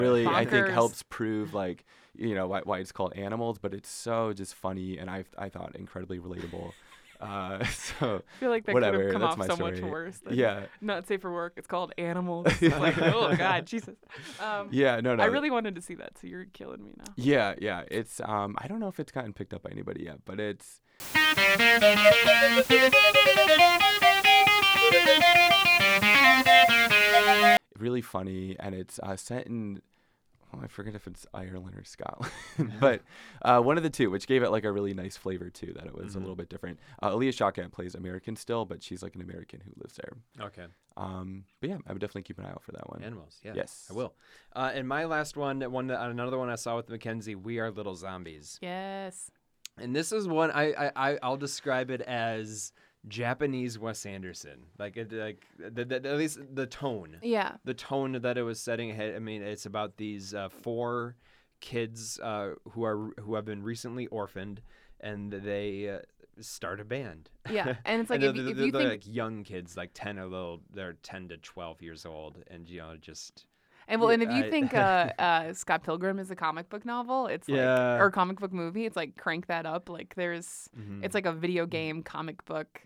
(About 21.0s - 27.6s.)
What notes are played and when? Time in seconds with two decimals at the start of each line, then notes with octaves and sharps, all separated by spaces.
21.16 D#4
21.37 G3
21.59 A#3
21.82 G#3 D#5
21.96 G#3
22.04 D#5
22.11 A#3
22.26 A#3 D#5
22.41 C#5
22.56 C5
22.70 C4 A#4
22.81 C5
22.93 G#4 C#5
23.03 D#5
23.14 G#4 C#5
23.25 G4 C#5
23.36 G4 D#5
23.48 D#4 D#5
23.59 F4 F5
23.81 G#4 G5
24.03 G4 F5
24.25 G#4 G5
24.47 G#4
24.62 G4
24.76 G4
24.81 A#4
24.92 F4 C5
25.06 D#4 C#5
25.21 F4 F5
25.36 F4
25.51 G4
25.65 F4
25.80 G3
26.02 G#3
26.15 C#4
26.24 C4 F5
26.46 C4 F5
26.69 A#3
26.90 G#3
27.13 F5
27.27 G5
27.42 F5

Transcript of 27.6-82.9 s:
really funny and it's uh, set in oh, I forget if it's Ireland or Scotland, but uh, one of the two, which gave it like a really nice flavor too. That it was a little bit different. Uh, Alia Shawkat plays American still, but she's like an American who lives there. Okay. Um, but yeah, I would definitely keep an eye out for that one. Animals. Yeah. Yes. I will. Uh, and my last one, one that, another one I saw with Mackenzie. We are little zombies. Yes. And this is one I, I, I I'll describe it as Japanese Wes Anderson. Like it, like the, the, at least the tone. Yeah. The tone that it was setting ahead. I mean, it's about these uh, four kids uh, who are who have been recently orphaned, and they uh, start a band. Yeah, and it's like and if, they're, if they're- you they're think like young kids, like ten or little, they're ten to twelve years old, and you know just And well, and if you I- think uh, uh, Scott Pilgrim is a comic book novel, it's like Yeah. or comic book movie, it's like crank that up. Like there's, Mm-hmm. it's like a video game comic book.